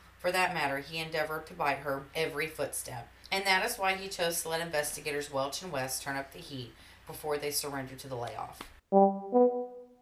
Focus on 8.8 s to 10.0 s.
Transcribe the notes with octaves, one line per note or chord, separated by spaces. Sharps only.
G3
B3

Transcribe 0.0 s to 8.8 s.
For that matter, he endeavored to bite her every footstep. And that is why he chose to let investigators Welch and Wuest turn up the heat before they surrendered to the layoff.